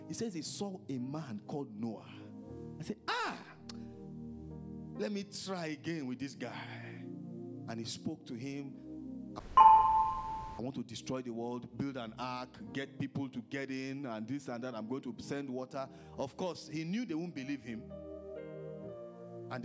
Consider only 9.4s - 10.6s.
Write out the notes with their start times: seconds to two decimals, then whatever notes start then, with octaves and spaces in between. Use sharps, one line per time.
9.57 A5 C6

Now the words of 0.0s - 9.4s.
he says he saw a man called Noah. I said, Ah, let me try again with this guy. And he spoke to him I